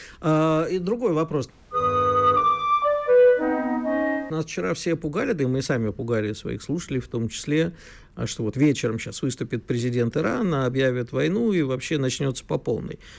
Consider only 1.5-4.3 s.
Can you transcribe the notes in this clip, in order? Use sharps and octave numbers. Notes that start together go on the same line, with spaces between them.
E2 G2 D#3 G#4 B4 D#6
D6
D5
B4
B3 C4 D#4
C#4 D#4 C5 D#5